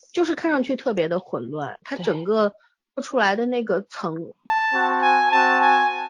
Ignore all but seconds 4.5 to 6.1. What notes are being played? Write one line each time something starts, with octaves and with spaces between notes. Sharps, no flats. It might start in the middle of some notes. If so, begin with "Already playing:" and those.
Already playing: A5
C4 F#4
G#5
C4 F#4 A5
G#5